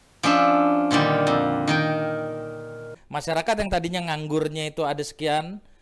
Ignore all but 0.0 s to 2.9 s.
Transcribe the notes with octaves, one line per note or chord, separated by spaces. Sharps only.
F3 C#4 D4 E5
A#2 D3 D#3 G3
F2
D#3 A#4 G5